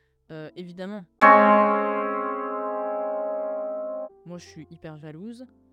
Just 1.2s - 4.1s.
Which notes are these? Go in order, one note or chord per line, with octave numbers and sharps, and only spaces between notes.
G#3 C4 C#4 C#5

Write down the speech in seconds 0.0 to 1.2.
Euh, évidemment,